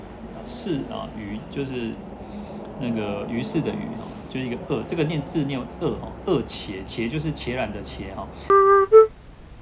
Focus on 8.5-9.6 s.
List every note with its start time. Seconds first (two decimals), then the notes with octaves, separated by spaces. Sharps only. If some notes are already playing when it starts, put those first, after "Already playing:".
Already playing: G4
8.91 A4